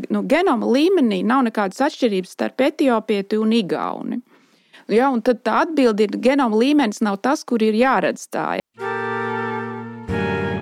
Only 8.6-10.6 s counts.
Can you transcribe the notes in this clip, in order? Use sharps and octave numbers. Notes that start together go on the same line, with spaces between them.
A#2 G4 A4 A#4
F#2 A2 D3 F#3 G3 A3 A#4 G#5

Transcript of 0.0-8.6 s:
Nu, genoma līmenī nav nekādas atšķirības starp etiopietu un igauni. Ja, un tad tā atbilde ir, ka genoma līmenis nav tas, kur ir jāredz tā